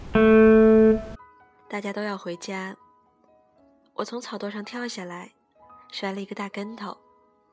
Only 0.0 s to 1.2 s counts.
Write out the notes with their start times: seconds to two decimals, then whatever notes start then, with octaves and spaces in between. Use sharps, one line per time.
0.15 A3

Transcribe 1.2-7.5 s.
大家都要回家。我从草垛上跳下来，摔了一个大跟头。